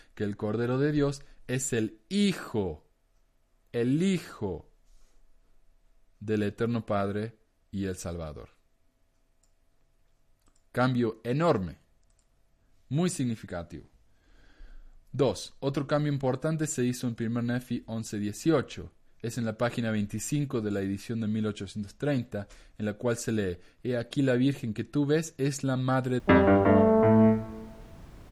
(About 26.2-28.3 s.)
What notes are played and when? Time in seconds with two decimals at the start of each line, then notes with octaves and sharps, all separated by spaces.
26.28 F2 G3
26.47 G2
26.65 G2 A3
27.03 A2